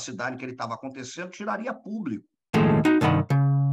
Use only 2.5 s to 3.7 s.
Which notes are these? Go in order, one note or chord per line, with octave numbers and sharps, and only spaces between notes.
D#2 A2 F3 G#3 A3
D#4 F#4
C2 G2 D#3 F#5 B5
C#3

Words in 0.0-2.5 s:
cidade que ele estava acontecendo, tiraria público.